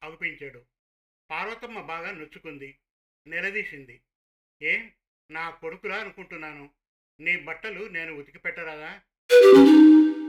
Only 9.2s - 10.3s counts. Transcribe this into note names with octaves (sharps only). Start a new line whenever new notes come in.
B4
G4
C#4
D#4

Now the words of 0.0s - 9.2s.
అగుపించాడు. పార్వతమ్మ బాగా నొచ్చుకుంది. నిలదీసింది. ఏం? నా కొడుకులా అనుకుంటున్నాను. నీ బట్టలు నేను ఉతికి పెట్టరాదా?